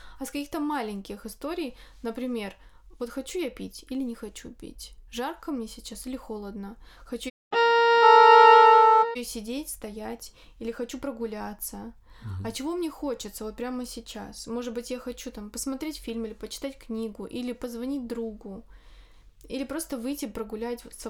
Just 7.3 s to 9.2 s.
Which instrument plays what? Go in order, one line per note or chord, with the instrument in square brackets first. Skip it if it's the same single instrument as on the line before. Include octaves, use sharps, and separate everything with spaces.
[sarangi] A#4
[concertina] A4